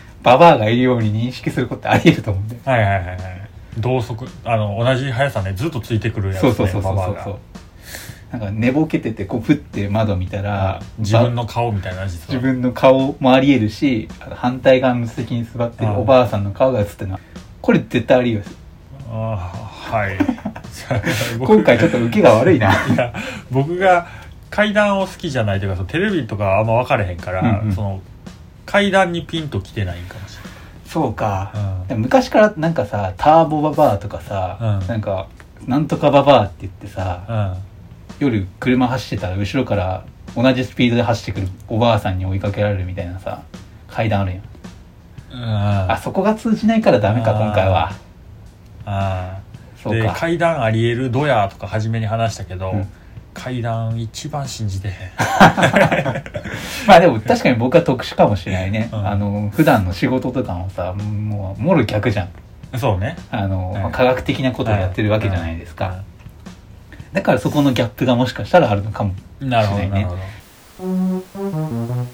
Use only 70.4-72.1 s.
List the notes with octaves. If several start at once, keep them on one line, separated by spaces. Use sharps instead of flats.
F#3
G3
D#3
A#2
B2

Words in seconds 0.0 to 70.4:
ババアがいるように認識することってあり得ると思うんだよはいはいはいはい。同速あの同じ速さねずっとついてくるやつ、ね、そうそうそうそうそうなんか寝ぼけててこうふって窓見たら自分の顔みたいな自分の顔もあり得るし反対側の席に座ってるおばあさんの顔が映ってるの。はこれ絶対あり得るあーはい。今回ちょっと受けが悪いな。いや僕が階段を好きじゃないというかそのテレビとかあんま分かれへんから、うんうん。その階段にピンと来てないんかもしそうか、うん。昔からなんかさターボババアとかさ、うん。なんかなんとかババアって言ってさ、れない、夜車走ってたら後ろから同じスピードで走ってくるおばあさんに追いかけられるみたいなさ階段あるやん。うんうん、あそこが通じないからダメか今回は。あでそうか。階段ありえるドヤとか初めに話したけど、うん。階段一番信じてへん。まあでも確かに僕は特殊かもしれないね、うん。あの普段の仕事とかもさもうもろ逆じゃんそうねあの、はいまあ科学的なことをやってるわけじゃないですか、はだからそこのギャップがもしかしたらあるのかもしれないるほど。